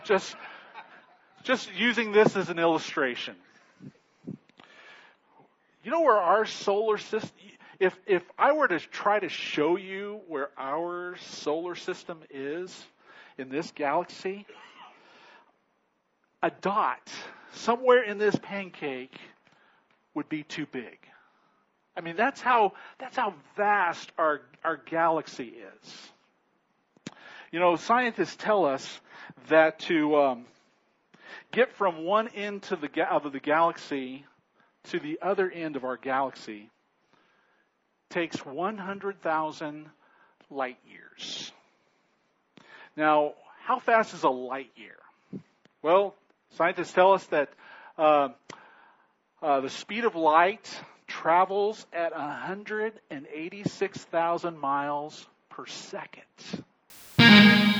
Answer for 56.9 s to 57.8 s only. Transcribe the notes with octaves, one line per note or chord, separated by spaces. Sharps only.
A#3
G#3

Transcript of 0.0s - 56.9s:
just just using this as an illustration. You know where our solar system, if, if I were to try to show you where our solar system is in this galaxy, a dot somewhere in this pancake would be too big. I mean, that's how, that's how vast our, our galaxy is. You know, scientists tell us that to um, get from one end to the, of the galaxy to the other end of our galaxy takes 100,000 light years. Now, how fast is a light year? Well, scientists tell us that uh, uh, the speed of light travels at 186,000 miles per second.